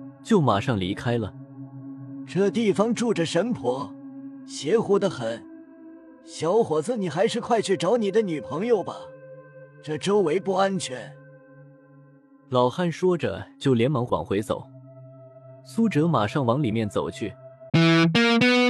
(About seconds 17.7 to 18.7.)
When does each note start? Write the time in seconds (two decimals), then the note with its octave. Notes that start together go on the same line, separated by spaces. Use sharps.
17.75 E3
18.15 A#3
18.41 B3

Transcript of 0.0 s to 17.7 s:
就马上离开了。这地方住着神婆，邪乎的很。小伙子，你还是快去找你的女朋友吧，这周围不安全。老汉说着，就连忙往回走。苏哲马上往里面走去，